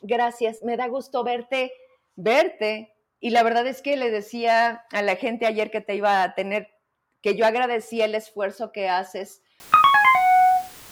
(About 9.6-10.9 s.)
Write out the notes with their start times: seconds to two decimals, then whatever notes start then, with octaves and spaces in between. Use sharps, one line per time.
9.74 D#6
9.84 C#6
9.94 G#5
10.05 C6
10.15 F#5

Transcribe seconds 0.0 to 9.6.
Gracias, me da gusto verte, verte. Y la verdad es que le decía a la gente ayer que te iba a tener, que yo agradecía el esfuerzo que haces,